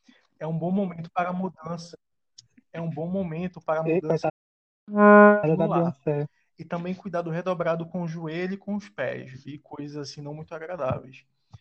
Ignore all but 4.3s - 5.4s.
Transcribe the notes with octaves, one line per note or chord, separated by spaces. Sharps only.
G#3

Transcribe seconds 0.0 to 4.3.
É um bom momento para a mudança. É um bom momento para a mudança